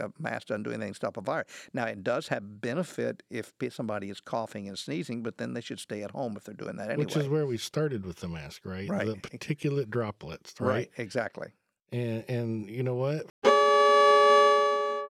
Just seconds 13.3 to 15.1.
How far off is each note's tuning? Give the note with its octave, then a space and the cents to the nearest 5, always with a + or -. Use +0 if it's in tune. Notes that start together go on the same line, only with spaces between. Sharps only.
G#4 +15 D5 -45